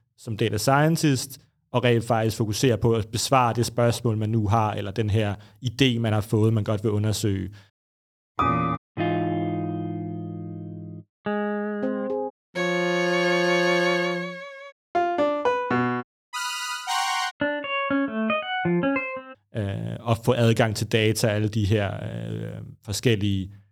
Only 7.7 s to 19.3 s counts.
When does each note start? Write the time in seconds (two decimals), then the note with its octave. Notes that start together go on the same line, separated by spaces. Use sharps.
8.39 E2 A#2 C#4 D6 D#6
8.97 G#2 E3 D#4 F4
11.26 G#3
11.83 C4 C5
12.10 G#4
12.56 F3 C#5
14.95 F4
15.18 D4
15.45 B4
15.71 B2
16.33 B5 D#6 F6 F#6
16.87 F#5 G5 A#5 C6 C#6 F#6
17.41 D4
17.64 C#5
17.90 C#4
18.08 A3
18.30 D#5
18.42 F#5
18.65 F3
18.83 C#4
18.96 C5
19.17 C4